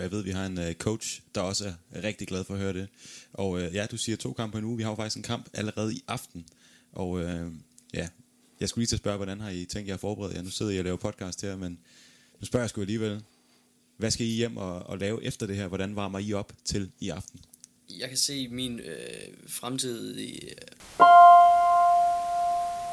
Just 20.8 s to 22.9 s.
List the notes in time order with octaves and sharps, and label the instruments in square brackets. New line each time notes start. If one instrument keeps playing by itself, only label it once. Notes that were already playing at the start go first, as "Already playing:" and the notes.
[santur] F5 C6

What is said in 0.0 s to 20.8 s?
Jeg ved, vi har en uh, coach, der også er rigtig glad for at høre det. Og uh, ja, du siger to kampe på en uge. Vi har jo faktisk en kamp allerede i aften. Og uh, ja, jeg skulle lige til at spørge, hvordan har I tænkt jer at forberede jer? Nu sidder jeg og laver podcast her, men nu spørger jeg sgu alligevel. Hvad skal I hjem og, og lave efter det her? Hvordan varmer I op til i aften? Jeg kan se min øh, fremtidige øh,